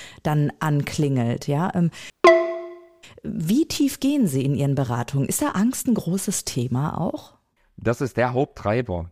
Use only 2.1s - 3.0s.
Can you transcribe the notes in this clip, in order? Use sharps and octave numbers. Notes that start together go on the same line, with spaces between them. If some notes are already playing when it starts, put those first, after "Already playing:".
F4 E5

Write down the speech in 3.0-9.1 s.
wie tief gehen Sie in Ihren Beratungen? Ist da Angst ein großes Thema auch? Das ist der Haupttreiber.